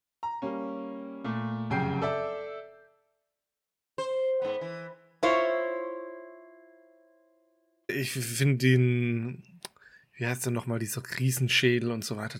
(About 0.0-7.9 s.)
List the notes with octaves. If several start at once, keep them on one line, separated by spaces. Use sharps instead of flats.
A#5
G3 A#3 C#4
A#2 A3
F1 F#2 C#3 G5 G6 C7
A4 D5 E5
C5
G#2 B3
E3
E4 F4 C5 C#5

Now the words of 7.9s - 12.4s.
ich finde den, wie heißt denn nochmal, dieser Riesenschädel und so weiter,